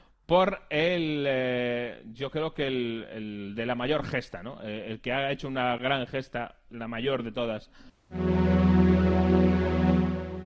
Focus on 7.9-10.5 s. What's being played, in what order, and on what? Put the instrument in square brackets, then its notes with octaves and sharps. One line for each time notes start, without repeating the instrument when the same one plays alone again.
[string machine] E2 F#3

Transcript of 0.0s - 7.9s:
por el, eh, yo creo que el, el de la mayor gesta, ¿no? Eh, el que ha hecho una gran gesta, la mayor de todas,